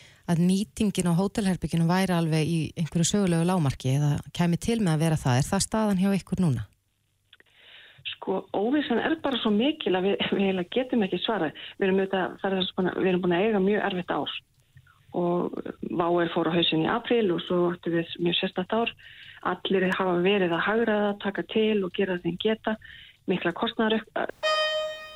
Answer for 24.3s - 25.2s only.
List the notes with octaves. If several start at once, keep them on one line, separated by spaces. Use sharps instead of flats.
D#5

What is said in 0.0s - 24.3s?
að nýtingin á hótelherbygginu væri alveg í einhverju sögulegu lámarki eða kæmi til með að vera það. Er það staðan hjá ykkur núna? Sko, óvissan er bara svo mikil að við, við getum ekki svarað. Við erum, auðvitað, er við erum búin að eiga mjög erfitt ár og Váer fór á hausin í april og svo áttu við mjög sérstætt ár. Allir hafa verið að hagraða, taka til og gera þeim geta. Mikla kostnæður,